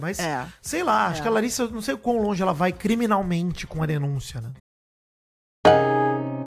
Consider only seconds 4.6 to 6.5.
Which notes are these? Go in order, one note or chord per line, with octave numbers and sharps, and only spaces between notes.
C3 D#3 C#4 D#4 G#4 D#5 F#5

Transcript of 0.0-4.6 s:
Mas, É. sei lá, acho É. que a Larissa, não sei o quão longe ela vai criminalmente com a denúncia, né?